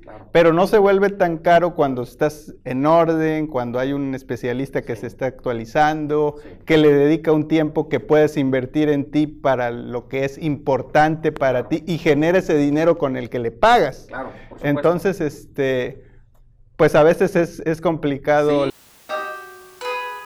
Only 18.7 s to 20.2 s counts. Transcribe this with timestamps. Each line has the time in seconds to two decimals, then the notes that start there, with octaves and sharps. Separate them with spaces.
19.09 F#4 G4 D#5
19.81 G#4 B4